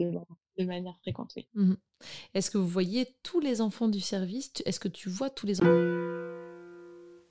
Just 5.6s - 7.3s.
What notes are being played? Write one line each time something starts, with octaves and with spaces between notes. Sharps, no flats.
F3 B4